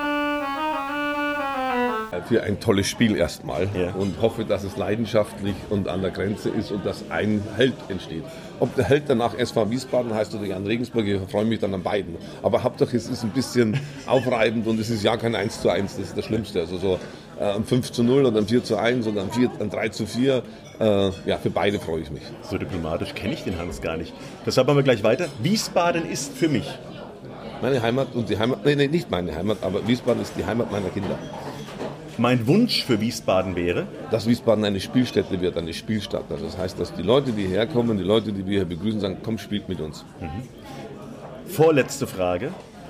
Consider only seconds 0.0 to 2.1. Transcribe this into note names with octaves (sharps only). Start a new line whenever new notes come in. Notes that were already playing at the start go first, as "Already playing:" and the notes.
Already playing: D4
C#4
D#4
C#4
D4
D4
D4
C#4
C4
B3
A3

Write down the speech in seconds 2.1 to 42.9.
für ein tolles Spiel erstmal Ja. und hoffe, dass es leidenschaftlich und an der Grenze ist und dass ein Held entsteht. Ob der Held danach SV Wiesbaden heißt oder Jan Regensburg, ich freue mich dann an beiden. Aber Hauptsache es ist ein bisschen aufreibend und es ist ja kein 1 zu 1, das ist das Schlimmste. Also so äh, ein 5 zu 0 oder ein 4 zu 1 oder ein, 4, ein 3 zu 4. Äh, ja, für beide freue ich mich. So diplomatisch kenne ich den Hans gar nicht. Deshalb machen wir gleich weiter. Wiesbaden ist für mich. Meine Heimat und die Heimat, nee, nee, nicht meine Heimat, aber Wiesbaden ist die Heimat meiner Kinder. Mein Wunsch für Wiesbaden wäre, dass Wiesbaden eine Spielstätte wird, eine Spielstadt. Also das heißt, dass die Leute, die herkommen, die Leute, die wir hier begrüßen, sagen, komm, spielt mit uns. vorletzte Frage.